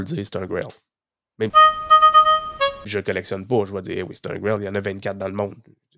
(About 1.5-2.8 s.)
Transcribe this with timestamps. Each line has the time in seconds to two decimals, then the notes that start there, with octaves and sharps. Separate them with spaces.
1.55 D#5
1.90 D#5
2.01 D#5
2.14 D#5
2.24 D#5
2.60 C#5